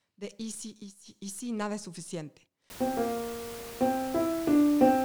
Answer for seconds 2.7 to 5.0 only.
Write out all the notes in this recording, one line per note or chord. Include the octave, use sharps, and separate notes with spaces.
C4
A#3
C4
E4
D4
C4